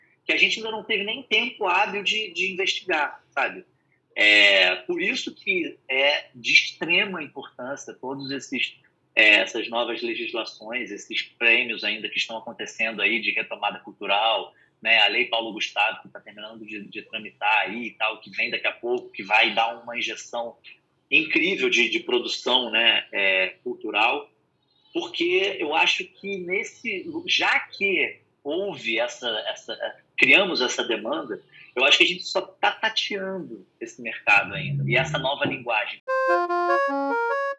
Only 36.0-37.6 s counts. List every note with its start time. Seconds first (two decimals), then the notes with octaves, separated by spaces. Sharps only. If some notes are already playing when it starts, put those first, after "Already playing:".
36.08 C5
36.29 F4
36.49 F4
36.69 C#5
36.89 C#4
37.10 A#4
37.30 C#5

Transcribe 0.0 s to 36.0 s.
que a gente ainda não teve nem tempo hábil de, de investigar, sabe? É, por isso que é de extrema importância todos esses é, essas novas legislações, esses prêmios ainda que estão acontecendo aí de retomada cultural, né, a Lei Paulo Gustavo que está terminando de, de, tramitar aí e tal, que vem daqui a pouco, que vai dar uma injeção incrível de, de produção né, é, cultural, porque eu acho que nesse, já que houve essa, essa, criamos essa demanda, eu acho que a gente só está tateando esse mercado ainda e essa nova linguagem,